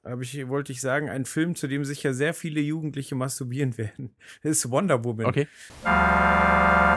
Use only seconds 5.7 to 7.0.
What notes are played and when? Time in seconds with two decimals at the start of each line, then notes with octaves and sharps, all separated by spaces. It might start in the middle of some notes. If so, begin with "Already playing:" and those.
5.85 D2 F3 G3 F5